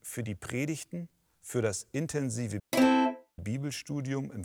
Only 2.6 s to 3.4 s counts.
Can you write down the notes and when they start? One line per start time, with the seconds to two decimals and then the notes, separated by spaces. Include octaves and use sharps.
2.73 E4
2.77 C4
2.82 A4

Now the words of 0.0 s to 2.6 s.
für die Predigten, für das intensive